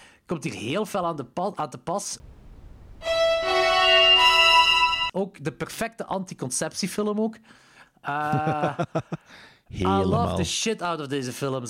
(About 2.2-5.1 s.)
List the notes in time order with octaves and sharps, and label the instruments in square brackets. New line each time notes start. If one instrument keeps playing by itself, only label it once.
[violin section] E5
[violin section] F#4 E5 [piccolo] G5
[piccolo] F7
[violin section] B5 E6